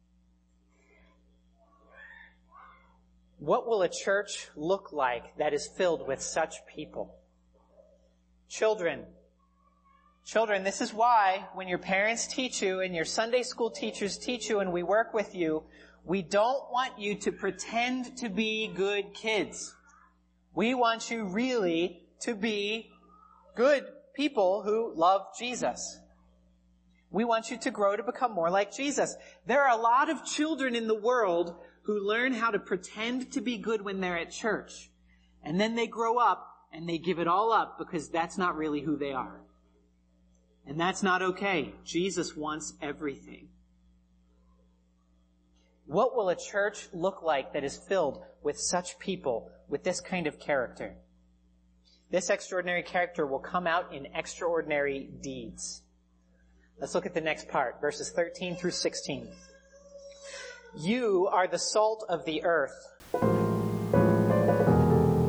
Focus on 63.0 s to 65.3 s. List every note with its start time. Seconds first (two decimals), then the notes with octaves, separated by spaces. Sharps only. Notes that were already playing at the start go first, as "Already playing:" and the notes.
63.14 B4
63.22 A1 A2 F3 G#3 A#4 C5
63.93 A1 A2 F3 G#3 B4 C#5
64.30 C5 D5
64.42 C5
64.48 B4 C#5
64.60 B4
64.66 F1 E2 B2 G#3 G#4 A#4
64.90 G4 A4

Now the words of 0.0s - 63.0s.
What will a church look like that is filled with such people? Children. Children, this is why when your parents teach you and your Sunday school teachers teach you and we work with you, we don't want you to pretend to be good kids. We want you really to be good people who love Jesus. We want you to grow to become more like Jesus. There are a lot of children in the world who learn how to pretend to be good when they're at church. And then they grow up and they give it all up because that's not really who they are. And that's not okay. Jesus wants everything. What will a church look like that is filled with such people with this kind of character? This extraordinary character will come out in extraordinary deeds. Let's look at the next part, verses 13 through 16. You are the salt of the earth,